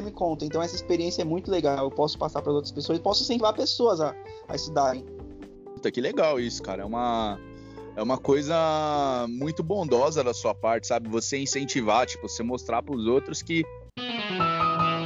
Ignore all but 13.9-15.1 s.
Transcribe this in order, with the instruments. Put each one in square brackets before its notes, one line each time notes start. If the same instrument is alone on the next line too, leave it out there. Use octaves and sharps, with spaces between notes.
[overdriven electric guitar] B3
A#3
G#3
F#3
[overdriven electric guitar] E3 [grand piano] E6
[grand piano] D#6
[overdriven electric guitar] E3 [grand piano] D#6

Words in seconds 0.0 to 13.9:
me conta? Então, essa experiência é muito legal, eu posso passar para outras pessoas posso incentivar pessoas a, a estudarem. Puta, que legal isso, cara. É uma, é uma coisa muito bondosa da sua parte, sabe? Você incentivar, tipo, você mostrar para os outros que